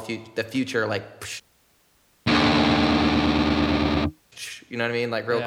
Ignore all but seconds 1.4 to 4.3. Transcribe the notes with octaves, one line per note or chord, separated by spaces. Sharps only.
D#2 D3